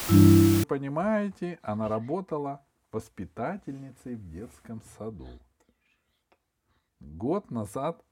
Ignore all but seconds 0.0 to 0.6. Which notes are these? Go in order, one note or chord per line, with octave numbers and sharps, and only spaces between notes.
G2 E3 G3 D4 E4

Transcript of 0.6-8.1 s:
понимаете, она работала воспитательницей в детском саду. Год назад